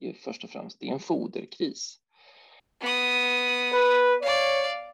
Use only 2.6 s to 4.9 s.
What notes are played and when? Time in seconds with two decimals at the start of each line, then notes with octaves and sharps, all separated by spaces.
2.81 B3 D#6
3.73 B4
4.22 C#5 D5 F5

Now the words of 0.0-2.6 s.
först och främst, det är en foderkris.